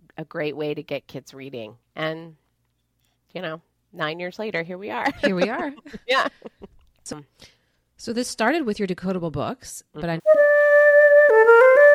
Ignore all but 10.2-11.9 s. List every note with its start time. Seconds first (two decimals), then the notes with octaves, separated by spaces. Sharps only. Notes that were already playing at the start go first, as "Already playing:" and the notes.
10.26 D#5
10.36 D5
11.30 A4
11.46 A#4
11.61 C5
11.77 D5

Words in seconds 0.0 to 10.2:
a great way to get kids reading." And you know, 9 years later, here we are. Here we are. yeah. So so this started with your decodable books, but I Mm-hmm.